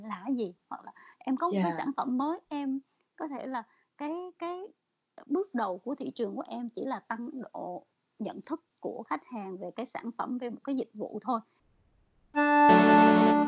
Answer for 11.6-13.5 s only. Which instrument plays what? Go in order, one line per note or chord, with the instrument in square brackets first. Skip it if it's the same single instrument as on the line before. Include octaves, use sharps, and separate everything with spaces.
[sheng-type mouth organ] D4 [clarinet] A5
[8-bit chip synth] F#3 A3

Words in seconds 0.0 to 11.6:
là cái gì. Hoặc là em có một cái Yeah. sản phẩm mới, em có thể là cái cái bước đầu của thị trường của em chỉ là tăng độ nhận thức của khách hàng về cái sản phẩm, về một cái dịch vụ thôi.